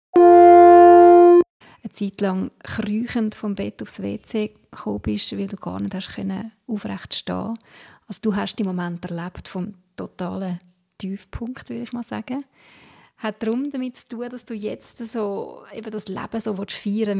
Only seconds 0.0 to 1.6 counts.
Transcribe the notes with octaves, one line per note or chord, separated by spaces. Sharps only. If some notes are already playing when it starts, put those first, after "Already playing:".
F4 A4 F5